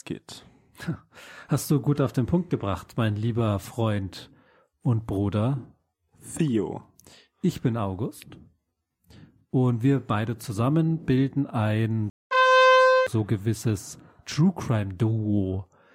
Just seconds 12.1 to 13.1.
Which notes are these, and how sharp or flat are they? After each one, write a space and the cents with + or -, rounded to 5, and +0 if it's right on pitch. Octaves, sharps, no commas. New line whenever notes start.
C5 -25